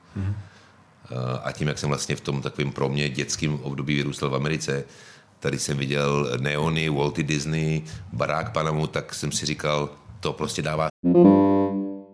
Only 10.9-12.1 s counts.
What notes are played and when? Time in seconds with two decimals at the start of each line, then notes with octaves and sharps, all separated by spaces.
11.04 F2
11.14 F3
11.24 G2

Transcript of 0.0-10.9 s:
Mm. A tím, jak jsem vlastně v tom takovém pro mě dětském období vyrůstal v Americe, tady jsem viděl neony, Walty Disney, barák Panamu, tak jsem si říkal, to prostě dává